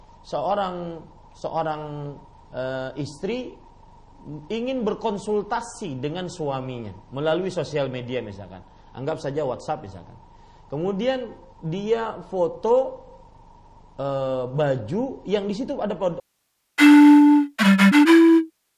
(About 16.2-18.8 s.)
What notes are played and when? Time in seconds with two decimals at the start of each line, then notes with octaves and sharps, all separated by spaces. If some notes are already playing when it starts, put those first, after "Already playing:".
16.79 D4
17.59 A3
17.64 G3
17.78 G3
17.93 D4
18.06 E4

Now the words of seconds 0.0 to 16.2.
seorang seorang uh, istri ingin berkonsultasi dengan suaminya melalui sosial media misalkan anggap saja WhatsApp misalkan kemudian dia foto uh, baju yang di situ ada